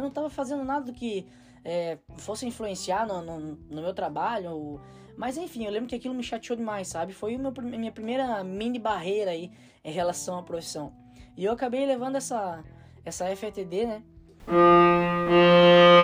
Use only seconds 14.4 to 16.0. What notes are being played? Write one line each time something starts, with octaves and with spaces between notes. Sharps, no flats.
F3
F3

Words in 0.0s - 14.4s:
Eu não estava fazendo nada do que é, fosse influenciar no, no, no, meu trabalho. Ou... Mas enfim, eu lembro que aquilo me chateou demais, sabe? Foi a minha primeira mini barreira aí em relação à profissão. E eu acabei levando essa, essa FETD, né?